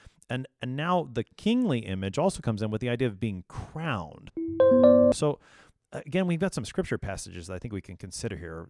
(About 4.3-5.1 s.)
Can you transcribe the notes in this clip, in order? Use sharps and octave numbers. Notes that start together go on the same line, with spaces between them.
E4
C5
B3
D5